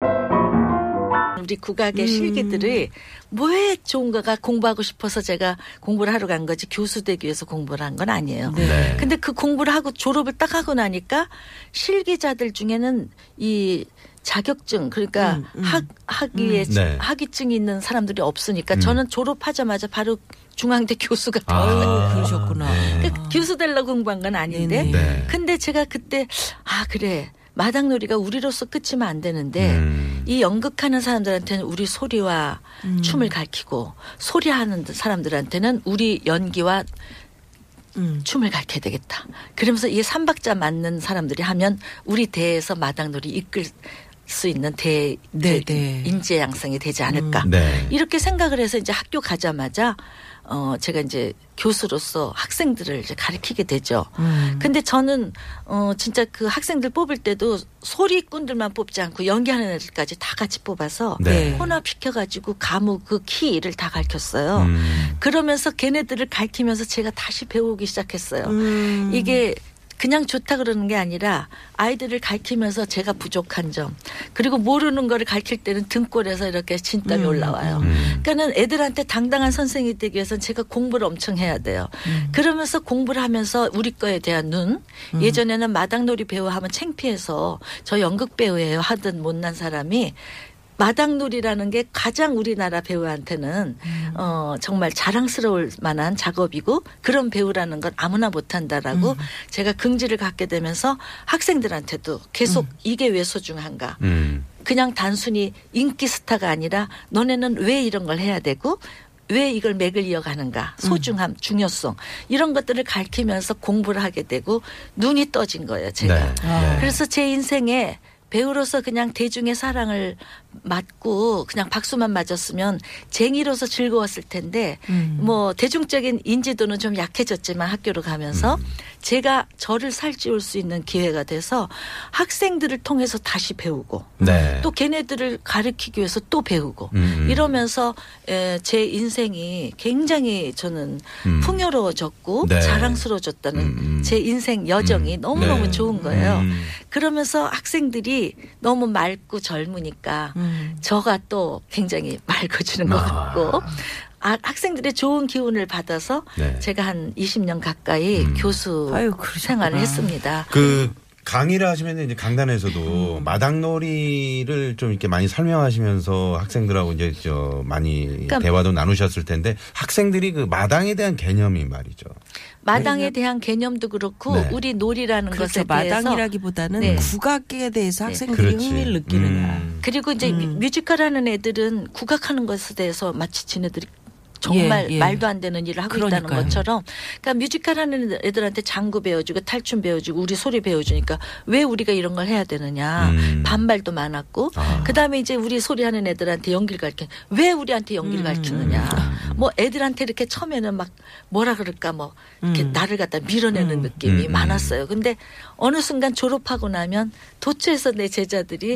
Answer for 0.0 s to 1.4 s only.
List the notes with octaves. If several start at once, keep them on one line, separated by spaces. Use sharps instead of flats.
G1 C5 E5
A#1 F#3 D#5 B5 C#6
E2 A#2
F4 C6
G2 B4
A5 B5 C#6 E6 F#6 A6